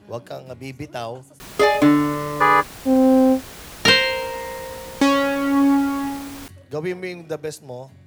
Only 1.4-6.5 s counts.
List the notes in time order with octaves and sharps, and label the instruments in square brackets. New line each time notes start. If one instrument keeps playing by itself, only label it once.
[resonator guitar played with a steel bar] G#4 D5 G#5
[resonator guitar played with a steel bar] D3 [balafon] D4
[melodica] G#4 B4 D5
[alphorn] C4
[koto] A#4 C5
[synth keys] C#4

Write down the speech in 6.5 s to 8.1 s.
Gawin mo yung the best mo,